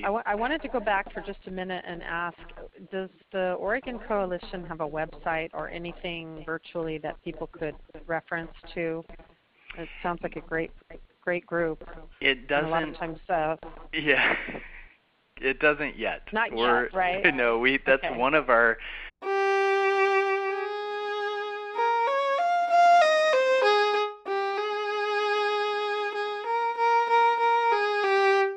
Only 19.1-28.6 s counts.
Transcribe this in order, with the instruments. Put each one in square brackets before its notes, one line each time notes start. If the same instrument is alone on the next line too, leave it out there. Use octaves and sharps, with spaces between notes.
[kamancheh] G4
G#4
A#4
C#5
F5
F5
D#5
C5
G#4
G4
G#4
G#4
A#4
A#4
A#4
A#4
G#4
G4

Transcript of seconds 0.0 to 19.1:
I, w- I wanted to go back for just a minute and ask Does the Oregon Coalition have a website or anything virtually that people could reference to? It sounds like a great great group. It doesn't. And a lot of times. Uh, yeah. It doesn't yet. Not We're, yet, right? No, we that's okay. one of our